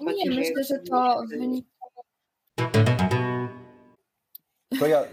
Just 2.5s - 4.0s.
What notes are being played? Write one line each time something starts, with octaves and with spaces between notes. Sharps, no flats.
B2 E3
A2 D3
B2
F#2
B2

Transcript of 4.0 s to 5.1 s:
to ja,